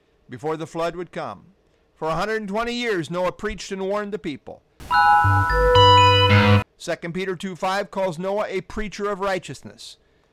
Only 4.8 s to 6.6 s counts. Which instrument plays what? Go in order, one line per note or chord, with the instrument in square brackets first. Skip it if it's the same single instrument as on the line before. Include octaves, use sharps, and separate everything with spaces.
[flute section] G#5 [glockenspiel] B5 E6 F#6
[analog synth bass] G2
[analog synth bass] G#1 [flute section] B4 [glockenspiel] A6
[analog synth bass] G2 [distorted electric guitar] B5
[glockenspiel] D#7
[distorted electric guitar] G#2